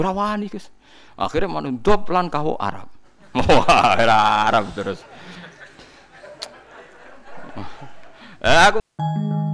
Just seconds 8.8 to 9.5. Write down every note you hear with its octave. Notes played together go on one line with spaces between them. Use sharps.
D#3 G#5
G#3
D#3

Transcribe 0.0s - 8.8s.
ora wani, Gus. Akhirnya manut dop lan kawu Arab. Wah, Arab terus. Eh, aku